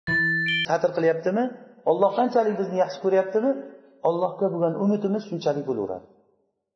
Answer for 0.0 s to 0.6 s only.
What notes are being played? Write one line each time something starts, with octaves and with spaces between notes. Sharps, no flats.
E3 A6
D7 G7